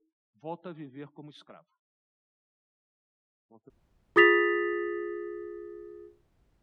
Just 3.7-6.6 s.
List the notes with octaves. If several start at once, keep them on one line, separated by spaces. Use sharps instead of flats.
F4 G#4 D#6 A6 B6 F7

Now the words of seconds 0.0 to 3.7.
volta a viver como escravo. Volta